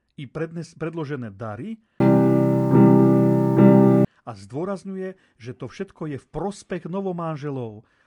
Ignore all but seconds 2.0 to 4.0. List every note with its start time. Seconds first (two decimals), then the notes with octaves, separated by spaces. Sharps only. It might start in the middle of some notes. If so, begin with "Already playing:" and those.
Already playing: C3 E3 G3
2.71 C3 E3 G3
3.57 C3 E3 G3